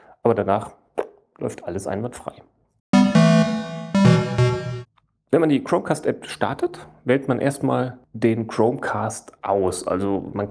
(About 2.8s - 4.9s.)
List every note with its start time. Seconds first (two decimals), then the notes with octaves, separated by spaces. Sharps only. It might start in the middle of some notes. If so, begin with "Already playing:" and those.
2.93 G3 B3
3.15 E3 A3
3.95 G3
4.05 B2 E3
4.38 B2